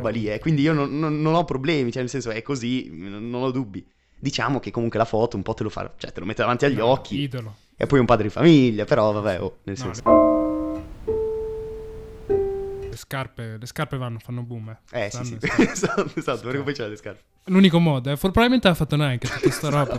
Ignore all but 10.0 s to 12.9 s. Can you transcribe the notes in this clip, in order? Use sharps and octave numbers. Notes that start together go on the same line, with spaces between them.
D#4 C5 D5 E5 C6
A4
G4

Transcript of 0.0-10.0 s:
roba lì, eh, quindi io non, non- non ho problemi, cioè nel senso è così, non non ho dubbi. Diciamo che comunque la foto un po' te lo fa, cioè te lo mette davanti agli No, occhi. Idolo. E poi un padre di famiglia, però vabbè, oh, nel No, senso.